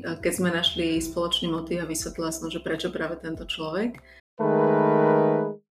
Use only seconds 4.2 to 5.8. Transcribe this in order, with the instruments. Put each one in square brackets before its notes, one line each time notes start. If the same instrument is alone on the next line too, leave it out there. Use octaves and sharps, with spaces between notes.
[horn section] D#3 G#3 A3 A#4 B4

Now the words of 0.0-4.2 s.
Keď sme našli spoločný motív a vysvetlila som, že prečo práve tento človek,